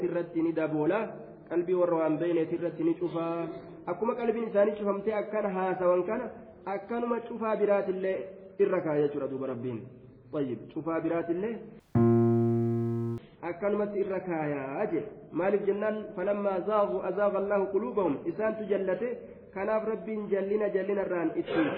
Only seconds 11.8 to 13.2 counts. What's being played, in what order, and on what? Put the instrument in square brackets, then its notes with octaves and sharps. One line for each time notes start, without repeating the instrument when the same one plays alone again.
[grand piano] A#2